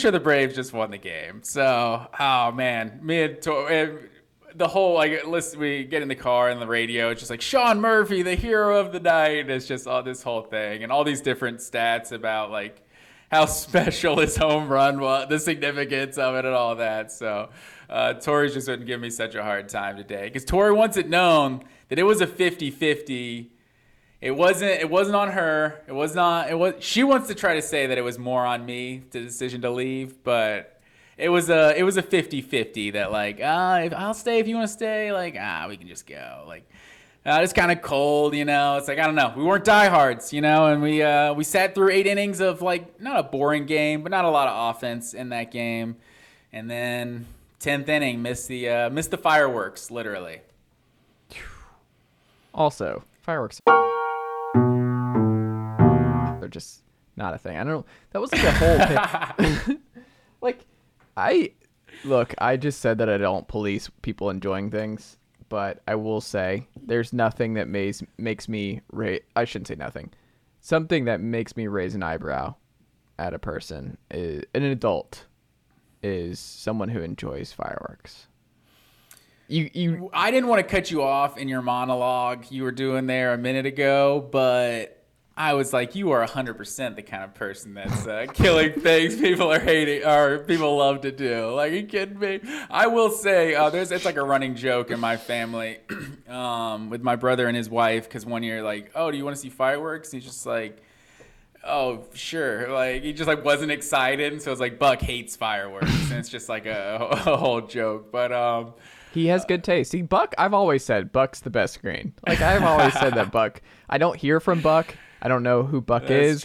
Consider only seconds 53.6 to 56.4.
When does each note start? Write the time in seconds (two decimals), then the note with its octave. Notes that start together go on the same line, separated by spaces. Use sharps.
53.67 A#4 G5 C#6 F6
54.54 B2
55.15 A2
55.79 D#2 B2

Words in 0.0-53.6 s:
sure the Braves just won the game. So, oh man, Tor- and eh, the whole like listen, we get in the car and the radio. It's just like Sean Murphy, the hero of the night. It's just all this whole thing and all these different stats about like how special his home run was, the significance of it, and all that. So, uh, Tori just wouldn't give me such a hard time today because Tori wants it known that it was a 50-50 it wasn't it wasn't on her it was not it was she wants to try to say that it was more on me the decision to leave but it was a it was a 50-50 that like ah if i'll stay if you want to stay like ah we can just go like uh, it's kind of cold you know it's like i don't know we weren't diehards you know and we uh we sat through eight innings of like not a boring game but not a lot of offense in that game and then 10th inning missed the uh missed the fireworks literally Also, fireworks